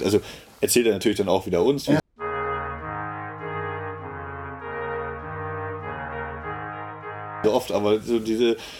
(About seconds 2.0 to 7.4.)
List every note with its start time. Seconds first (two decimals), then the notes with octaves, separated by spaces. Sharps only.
2.18 D#2 C#3 G#4
2.80 G#2 D#3
3.39 G2 D#3 G#4
4.00 F2 C#3
4.60 D#2 C#3 A#4
5.20 G2 D#3
5.81 D#2 C#3 G#4
6.11 A#4
6.41 G#2 D#3 G#4
6.71 A#4
7.01 G#2 D#3 G#4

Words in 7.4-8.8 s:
so oft, aber so diese,